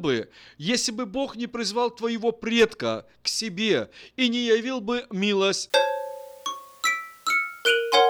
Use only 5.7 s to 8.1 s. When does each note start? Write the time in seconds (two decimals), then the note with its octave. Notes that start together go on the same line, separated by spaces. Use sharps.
5.74 C5 C#5 A5 G6
6.46 C#6
6.84 E6 B6 D7
7.27 E6 F6 C#7
7.65 A#4 F#6 D7 D#7 F7 F#7
7.92 A#4 C#5 F#5 G#5 C6